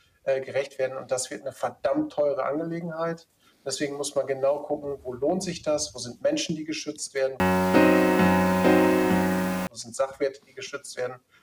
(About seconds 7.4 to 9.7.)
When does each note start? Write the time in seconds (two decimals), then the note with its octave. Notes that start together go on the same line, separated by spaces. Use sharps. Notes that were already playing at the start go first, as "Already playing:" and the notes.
Already playing: F#2
7.74 F#3 C4 D#4
8.19 F#2
8.64 F#3 C4 D#4
9.10 F#2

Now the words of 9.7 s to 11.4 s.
wo sind Sachwerte, die geschützt werden